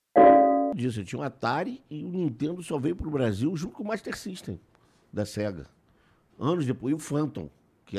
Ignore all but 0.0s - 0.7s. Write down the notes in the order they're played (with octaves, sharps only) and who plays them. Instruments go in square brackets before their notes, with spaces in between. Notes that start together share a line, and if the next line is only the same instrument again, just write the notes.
[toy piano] C#4 F#4 A4 D5 F5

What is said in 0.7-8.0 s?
disso. Você tinha o Atari e o Nintendo só veio para o Brasil junto com o Master System da SEGA. Anos depois, e o Phantom, que